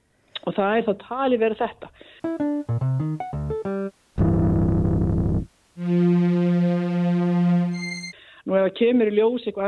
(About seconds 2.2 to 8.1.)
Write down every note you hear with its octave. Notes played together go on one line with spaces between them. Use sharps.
E4
D4
A#2
C3
D#3
F#5
D2
A4
G3
D1 G2 E3
F3
C7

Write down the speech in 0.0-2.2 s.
og það er þá talið vera þetta.